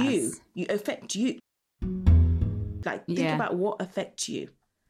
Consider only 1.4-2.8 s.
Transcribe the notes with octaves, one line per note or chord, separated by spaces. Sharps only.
F#3
E2
G#2